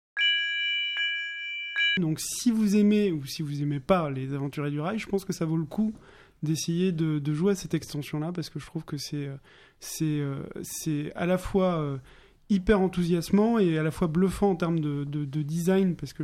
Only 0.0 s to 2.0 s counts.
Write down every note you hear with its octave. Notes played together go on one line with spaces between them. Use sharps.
G#6 D7 F#7
G#6 D7 F#7
G#6 D7 F#7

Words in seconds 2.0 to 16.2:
Donc si vous aimez ou si vous aimez pas les Aventuriers du Rail, je pense que ça vaut le coup d'essayer de, jouer à cette extension-là parce que je trouve que c'est c'est euh, c'est à la fois euh, hyper enthousiasmant et à la fois bluffant en termes de, de, de design parce que